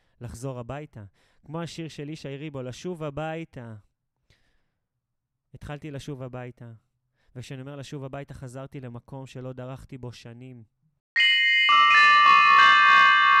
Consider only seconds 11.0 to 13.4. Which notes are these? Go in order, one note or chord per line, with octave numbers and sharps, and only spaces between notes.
A#6 C7 D#7 F#7
D6 E6
A6 D#7
C#6
G6 C7 F#7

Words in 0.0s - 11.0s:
לחזור הביתה. כמו השיר של איש ריבו, לשוב הביתה. התחלתי לשוב הביתה. וכשאני אומר לשוב הביתה, חזרתי למקום שלא דרכתי בו שנים.